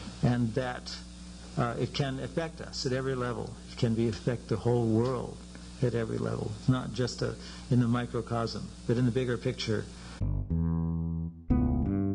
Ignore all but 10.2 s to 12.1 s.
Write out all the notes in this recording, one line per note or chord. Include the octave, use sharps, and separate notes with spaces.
G1
E2
E1 C#2 A2 B3
G2